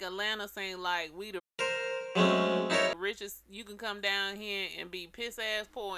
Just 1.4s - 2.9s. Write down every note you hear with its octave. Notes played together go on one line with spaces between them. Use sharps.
A#4 C5
F#3 G#3 A3 C4 C#4
D#4 E4 A4 A#4 C#5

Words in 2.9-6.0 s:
richest. You can come down here and be piss ass poor,